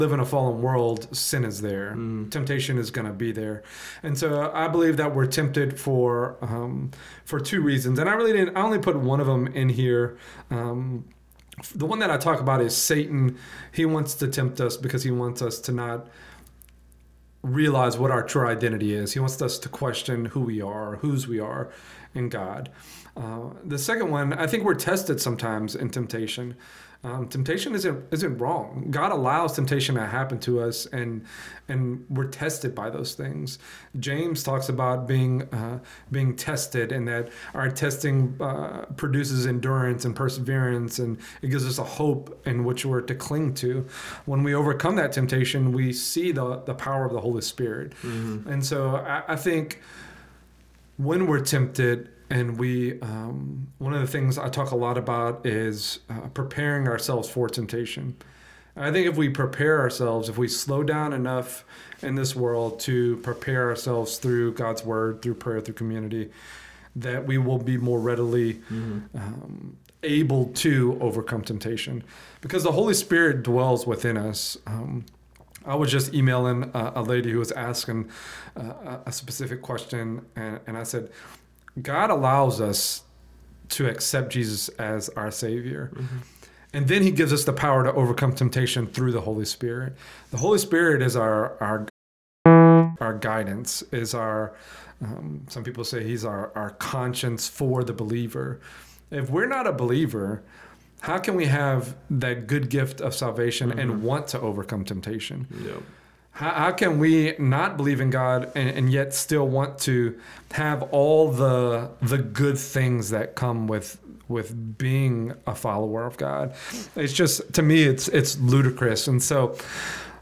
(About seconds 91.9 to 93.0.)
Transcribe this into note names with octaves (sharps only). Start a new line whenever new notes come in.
E3